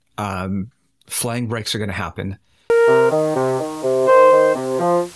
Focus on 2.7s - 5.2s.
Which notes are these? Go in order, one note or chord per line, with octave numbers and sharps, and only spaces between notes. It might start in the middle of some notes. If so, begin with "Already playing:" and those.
Already playing: A#4
C3
D#3
C3
D#3
C3
D#3 C5
D#3
C3
F3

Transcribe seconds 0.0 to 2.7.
um, flying breaks are going to happen.